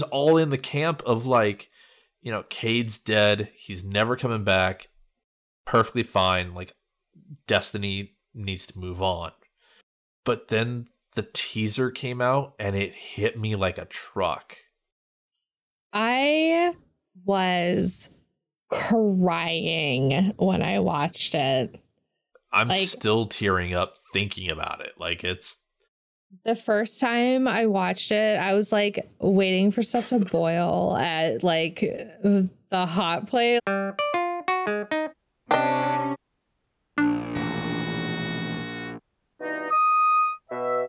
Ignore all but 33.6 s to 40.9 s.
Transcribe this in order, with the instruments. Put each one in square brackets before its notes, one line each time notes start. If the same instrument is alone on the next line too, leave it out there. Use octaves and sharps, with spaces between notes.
[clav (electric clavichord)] G3
D5
F4
F#4
G#3
D#4
[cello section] C3 C#4 [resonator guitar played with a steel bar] D4 [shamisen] D#5 G5
[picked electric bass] A#1 [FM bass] D4
[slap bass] E1 A1 E2 [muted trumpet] F#4
[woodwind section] G2 B2 E3 D#4
D#6
B2 E5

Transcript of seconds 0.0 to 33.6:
all in the camp of like, you know, Cayde's dead. He's never coming back. Perfectly fine. Like, Destiny needs to move on. But then the teaser came out and it hit me like a truck. I was crying when I watched it. I'm Like- still tearing up thinking about it. Like, it's The first time I watched it, I was like waiting for stuff to boil at like the hot plate,